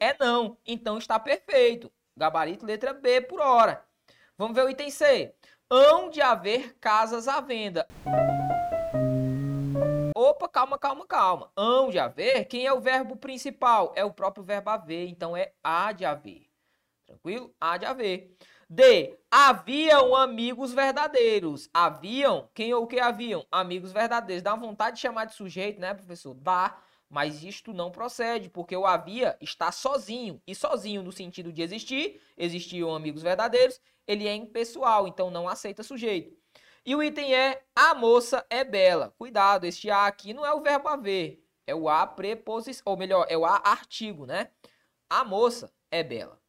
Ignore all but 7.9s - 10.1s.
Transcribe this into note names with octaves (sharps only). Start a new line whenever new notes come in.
C#3 F#5
D#5
E5
F5
F#5
F5
E5
C3 D#5
C#3
C#5
D3 D5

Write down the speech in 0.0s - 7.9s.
É não, então está perfeito. Gabarito letra B por hora. Vamos ver o item C. Hão de haver casas à venda.